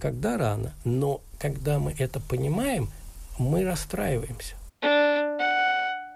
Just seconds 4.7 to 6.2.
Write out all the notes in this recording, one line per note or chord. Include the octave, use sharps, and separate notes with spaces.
D4
F#5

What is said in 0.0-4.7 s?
когда рано. Но когда мы это понимаем, мы расстраиваемся.